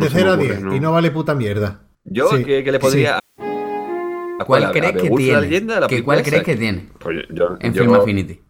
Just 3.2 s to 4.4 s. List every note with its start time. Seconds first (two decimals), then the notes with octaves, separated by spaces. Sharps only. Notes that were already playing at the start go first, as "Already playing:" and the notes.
3.41 D3 G#3 B3 D4 G#4
3.86 F4